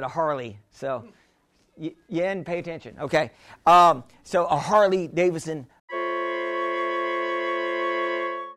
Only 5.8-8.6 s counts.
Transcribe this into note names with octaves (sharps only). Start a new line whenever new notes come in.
A3 F4 C5 C#5 B5 C#6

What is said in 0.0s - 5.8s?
a Harley, so didn't pay attention. Okay, um, so a Harley Davidson